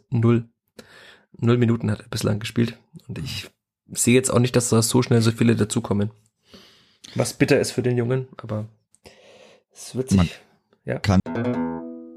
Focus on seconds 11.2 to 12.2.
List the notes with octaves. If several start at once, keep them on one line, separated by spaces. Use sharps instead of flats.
E2
A#2
B2
E2